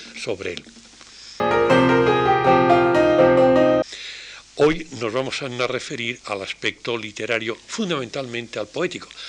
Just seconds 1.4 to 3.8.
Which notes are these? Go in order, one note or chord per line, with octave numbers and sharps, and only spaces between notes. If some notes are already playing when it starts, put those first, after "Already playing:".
Already playing: A#2 F3 G#4 D5
A#4
C3 F3 C5
A#4
G#4
G4
C3 F3 G4
F4
D#4
C3 F3 C4
C4
D#4